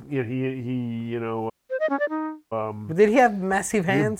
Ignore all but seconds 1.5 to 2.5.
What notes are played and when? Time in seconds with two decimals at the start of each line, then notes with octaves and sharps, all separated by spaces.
1.70 C5
1.80 D#5
1.89 C#4
1.99 D5
2.09 D#4